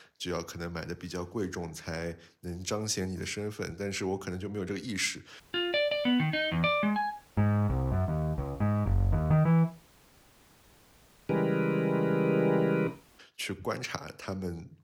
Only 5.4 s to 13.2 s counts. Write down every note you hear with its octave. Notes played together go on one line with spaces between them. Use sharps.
F4
D5
D5
B3
D#3
D#4
E2
D5
G#3
G#5
G#2
C2
F#2
D#2
C#2
G#2
F#1
D#2
D#3
E3
C#3 E3 G3 G#3 A#4 B4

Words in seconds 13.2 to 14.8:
去观察他们